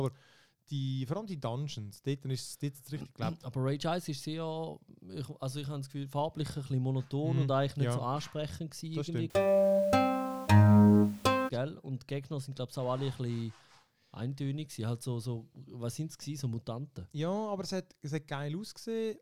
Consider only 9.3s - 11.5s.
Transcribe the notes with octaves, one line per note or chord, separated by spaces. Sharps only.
G3
C4
G#2
C4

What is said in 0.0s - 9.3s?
Aber die, vor allem die Dungeons, dort ist es richtig gelebt. Aber Rage 1 ist sehr, ich, also ich habe das Gefühl, farblich ein bisschen monoton Mhm, und eigentlich nicht ja. so ansprechend gewesen irgendwie, stimmt.